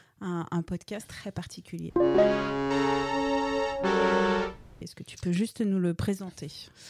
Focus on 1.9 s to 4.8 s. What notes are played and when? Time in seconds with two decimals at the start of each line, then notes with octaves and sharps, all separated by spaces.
1.96 C#3 F4 D5
2.14 G#3 C#4 F#4 D#5
2.70 C#4 A4 C#5 A#5
3.83 F#3 G3 A4 A#4